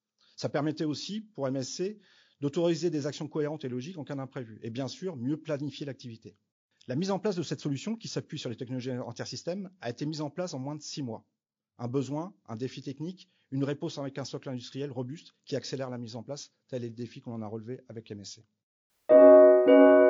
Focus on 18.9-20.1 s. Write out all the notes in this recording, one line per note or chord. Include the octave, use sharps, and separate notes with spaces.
C#4 F#4 B4 D#5
C#4 F#4 B4 D#5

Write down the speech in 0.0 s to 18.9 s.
Ça permettait aussi pour MSC d'autoriser des actions cohérentes et logiques en cas d'imprévu, et bien sûr mieux planifier l'activité. La mise en place de cette solution, qui s'appuie sur les technologies intersystèmes, a été mise en place en moins de six mois. Un besoin, un défi technique, une réponse avec un socle industriel robuste qui accélère la mise en place, tel est le défi qu'on en a relevé avec MSC.